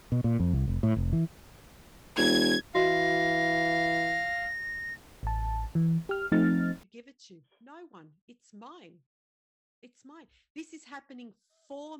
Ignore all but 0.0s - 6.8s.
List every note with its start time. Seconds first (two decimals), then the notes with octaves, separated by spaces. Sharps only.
0.12 B2
0.24 A#2
0.40 F2
0.53 C2
0.67 F1
0.83 A2
0.96 F1
1.13 E3
2.17 E1 G#6
2.75 E3 F#4 D#5 F5 A#6
5.23 A1 A5
5.75 E3
6.09 G4 F6
6.32 F3 A3 C4 D#4 F6 A6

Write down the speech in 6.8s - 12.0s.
give it to? No one. It's mine. It's mine. This is happening for